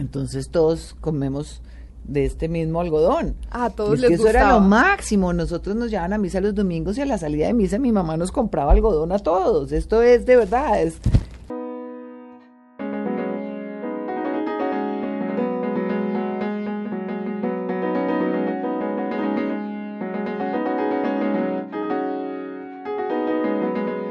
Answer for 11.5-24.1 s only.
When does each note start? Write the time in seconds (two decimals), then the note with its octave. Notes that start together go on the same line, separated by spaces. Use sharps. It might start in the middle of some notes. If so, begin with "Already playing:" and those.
Already playing: B3 D#4
12.79 G#3 C#4
12.93 G#3
13.05 F#3 B3
13.18 G#3 C#4
13.82 B3 D#4
14.08 F#4
14.16 D#4
14.25 C#4 F#4
14.33 D#4 G#4
14.46 D#4 G#4
14.59 C#4 F#4
14.72 G#3 C#4
15.03 G#3 C#4
15.21 F#3
15.29 G#3
15.37 F#3 B3
15.63 G#3
15.76 F#3
15.89 G#3
16.15 F#3
16.41 G#3
16.66 G#3
16.85 G#3
16.92 F#3
17.08 G#3
17.26 G#3
17.43 F#3 B3
17.69 F#3 B3
17.82 B3 D#4
17.95 C#4 F#4
18.08 B3 D#4
18.20 F#3 B3
18.33 G#3 C#4
18.47 C#4 F#4
18.63 B3 D#4
18.81 G#3 C#4
18.97 C#4 F#4
19.11 G#3 C#4
19.18 D#4
19.23 G#3 C#4
19.36 G#3 C#4
19.49 G#3
20.01 F#3
20.14 G#3
20.26 G#3
20.40 C#4 F#4
20.53 B3 D#4
20.65 C#4 F#4
20.78 D#4 G#4
20.91 C#4 F#4
21.03 G#3 C#4
21.16 D#4
21.21 G#3 C#4
21.34 F#3
21.38 G#3
21.72 D#4 G#4
21.83 G#4
21.90 C#4 F#4
22.85 G#4
22.98 F#4
23.10 B3 D#4
23.27 B3 D#4
23.44 G#3 C#4
23.61 F#3 B3
23.75 G#3
23.87 G#3